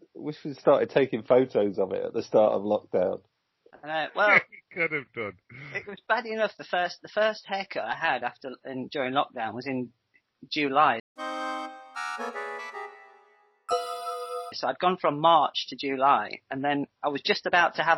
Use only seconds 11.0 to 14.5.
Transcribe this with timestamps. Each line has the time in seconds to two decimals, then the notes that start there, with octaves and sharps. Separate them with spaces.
11.18 C4 D#4 C5 D#5 C#6 G6
11.96 F#5 G#5 A#5 D6 E6 F6
12.19 A#3 B3 A4 C#5 G#5
12.34 G#4 B4 C#5 D5 E5
12.58 E5 G#5 A5 B5 C#6 D6
12.73 G4 G#4 E5 A#5
13.69 B4 F5 D#6 E6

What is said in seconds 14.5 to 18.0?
So I'd gone from March to July, and then I was just about to have